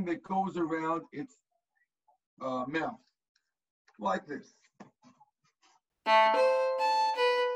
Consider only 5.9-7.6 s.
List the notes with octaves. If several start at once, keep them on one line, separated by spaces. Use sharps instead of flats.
A3
C5
A5
B4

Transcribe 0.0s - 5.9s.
that goes around its uh, mouth, like this.